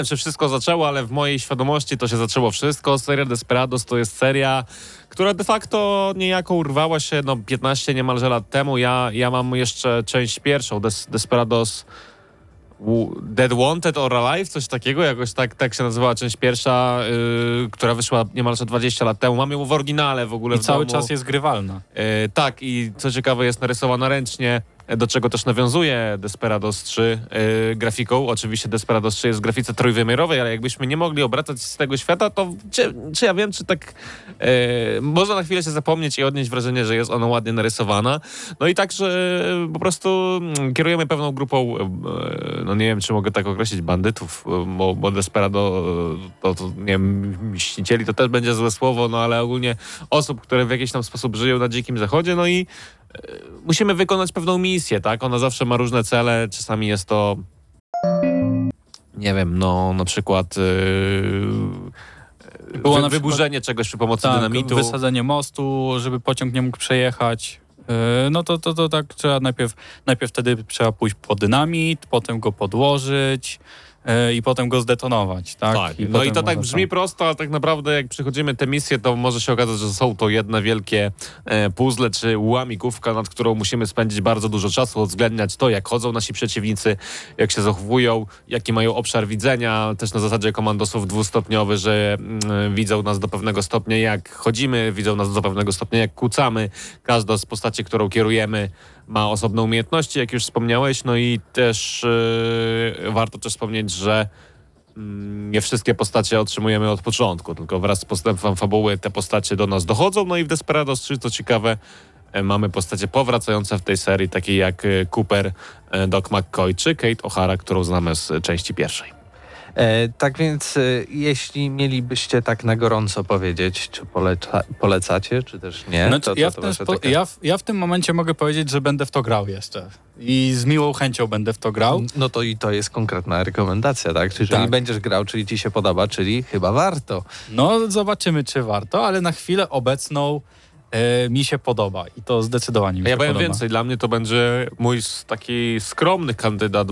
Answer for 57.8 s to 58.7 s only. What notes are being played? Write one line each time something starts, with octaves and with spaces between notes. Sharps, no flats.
F5
F3 D5
C4
A2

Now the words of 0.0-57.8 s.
czy wszystko zaczęło, ale w mojej świadomości to się zaczęło wszystko. Seria Desperados to jest seria, która de facto niejako urwała się, no 15 niemalże lat temu. Ja, ja mam jeszcze część pierwszą, Des, Desperados Dead Wanted or Alive, coś takiego, jakoś tak, tak się nazywała część pierwsza, yy, która wyszła niemalże 20 lat temu. Mam ją w oryginale w ogóle I w cały domu. czas jest grywalna. E, tak, i co ciekawe, jest narysowana ręcznie, do czego też nawiązuje Desperados 3 e, grafiką. Oczywiście Desperados 3 jest w grafice trójwymiarowej, ale jakbyśmy nie mogli obracać z tego świata, to czy, czy ja wiem, czy tak e, można na chwilę się zapomnieć i odnieść wrażenie, że jest ona ładnie narysowana. No i także e, po prostu mm, kierujemy pewną grupą, e, no nie wiem, czy mogę tak określić, bandytów, e, bo, bo Desperado e, to, to nie wiem, mścicieli to też będzie złe słowo, no ale ogólnie osób, które w jakiś tam sposób żyją na dzikim zachodzie, no i musimy wykonać pewną misję, tak? Ona zawsze ma różne cele, czasami jest to,